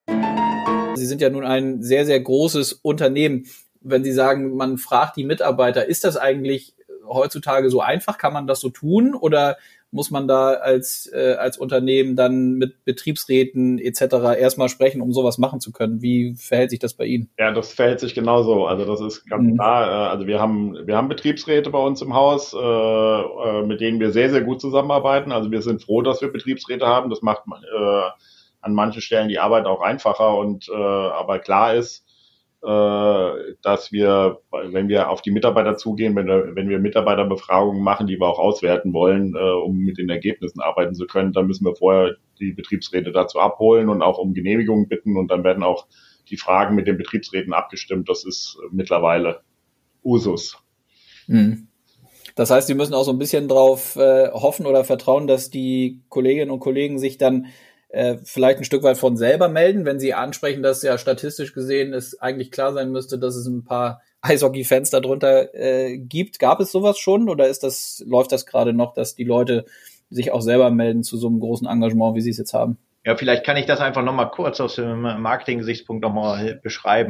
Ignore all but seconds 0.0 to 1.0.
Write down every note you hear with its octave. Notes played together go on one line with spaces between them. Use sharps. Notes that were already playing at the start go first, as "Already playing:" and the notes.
F2 D3 A3 C#4 E4
A5
A#5
A#5
F3 A3 E4 A#4 C#6